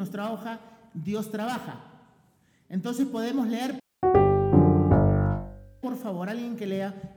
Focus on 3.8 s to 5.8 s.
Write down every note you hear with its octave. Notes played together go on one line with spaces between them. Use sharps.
F#4
G1 G4
F#2 D3 F3
G1